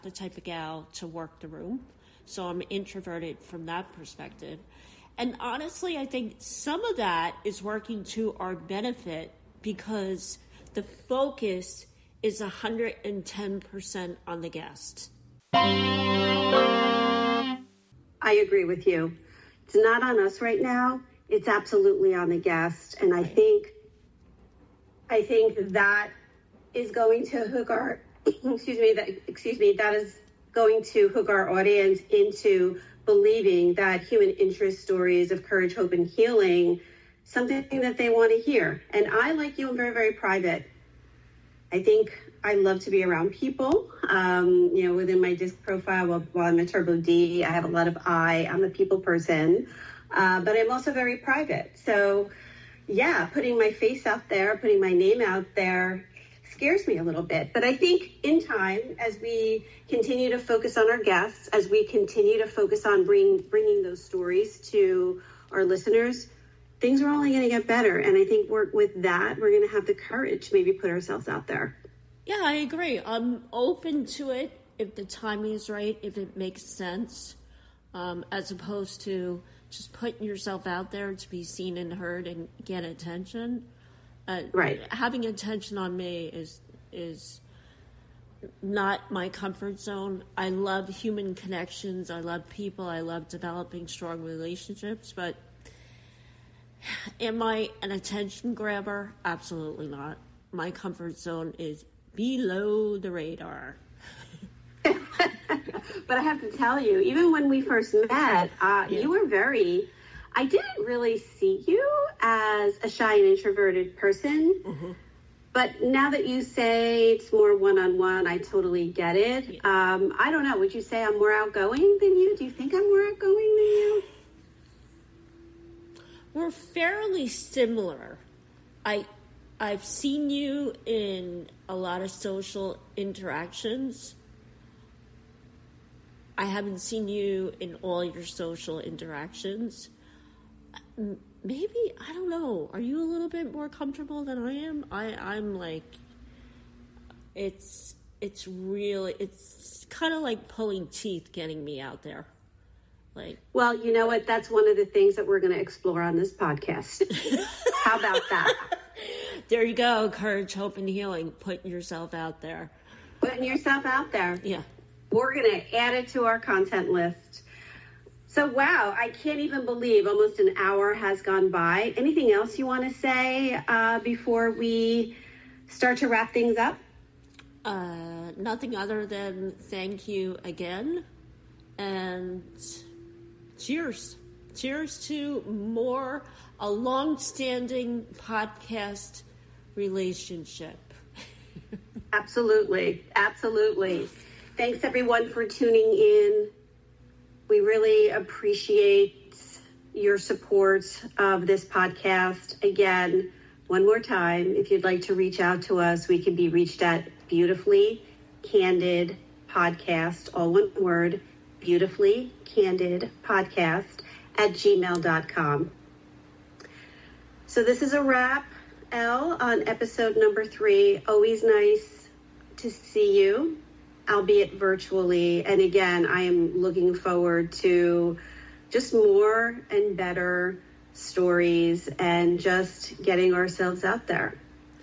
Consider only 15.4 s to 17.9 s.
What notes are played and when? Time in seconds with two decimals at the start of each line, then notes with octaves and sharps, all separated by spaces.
15.54 G2 G3 C4 F5 B5 C6
16.52 A#3 C5 C#6 E6